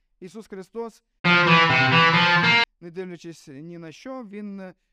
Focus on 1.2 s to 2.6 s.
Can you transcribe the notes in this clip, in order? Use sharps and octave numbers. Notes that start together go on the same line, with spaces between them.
F3
E3
C3
E3
F3
A#3